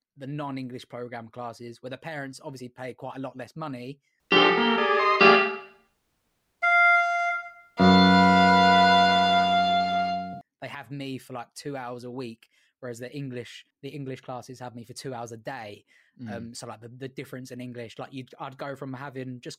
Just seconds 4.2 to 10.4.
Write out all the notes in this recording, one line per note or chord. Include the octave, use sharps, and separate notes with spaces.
F3 D4 G4 A4
A#3
G#4 D5
D#5 C6
A3 G4 G#4 D5 F5
F5
F#2 B4 F5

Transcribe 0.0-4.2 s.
the non-English program classes where the parents obviously pay quite a lot less money